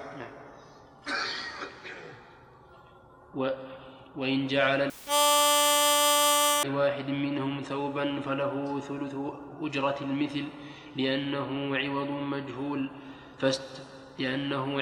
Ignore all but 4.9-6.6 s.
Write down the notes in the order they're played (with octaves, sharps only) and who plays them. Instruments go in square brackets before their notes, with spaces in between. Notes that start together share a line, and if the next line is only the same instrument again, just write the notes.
[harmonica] D4